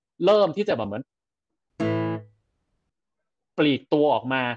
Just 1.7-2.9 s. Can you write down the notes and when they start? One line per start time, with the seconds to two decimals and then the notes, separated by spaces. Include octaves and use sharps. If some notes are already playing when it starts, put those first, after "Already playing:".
1.80 A2 E3